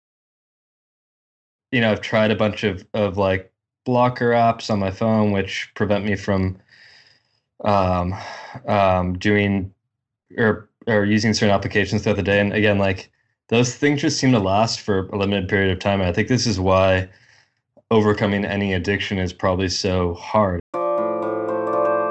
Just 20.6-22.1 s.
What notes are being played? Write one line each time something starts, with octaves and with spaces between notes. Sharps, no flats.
F3 D5
A2
A2
A3 C5
D5
F3
C5